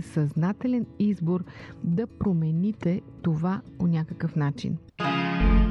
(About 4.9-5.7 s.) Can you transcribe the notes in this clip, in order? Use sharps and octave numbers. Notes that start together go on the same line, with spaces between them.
C#3 F3 G#3
F#1 D#2 A3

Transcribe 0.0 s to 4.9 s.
съзнателен избор да промените това по някакъв начин.